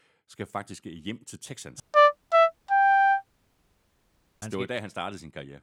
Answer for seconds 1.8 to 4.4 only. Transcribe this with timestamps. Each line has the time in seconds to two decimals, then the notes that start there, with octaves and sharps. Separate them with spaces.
1.95 D5
2.33 E5
2.71 G5